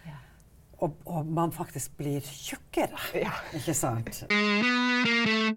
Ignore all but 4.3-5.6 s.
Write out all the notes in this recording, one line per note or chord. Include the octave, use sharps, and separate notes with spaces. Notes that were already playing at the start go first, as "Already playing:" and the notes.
Already playing: G#3
B3
A#3
A3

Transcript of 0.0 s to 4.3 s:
og, og, man faktisk blir tjukkere. Ja. Ikke sant?